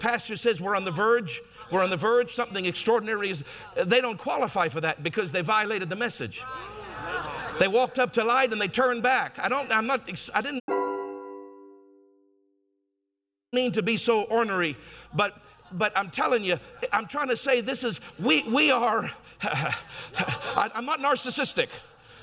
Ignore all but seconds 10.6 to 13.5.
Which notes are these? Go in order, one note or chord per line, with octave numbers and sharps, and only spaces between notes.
D4 G4 B4 F5 B5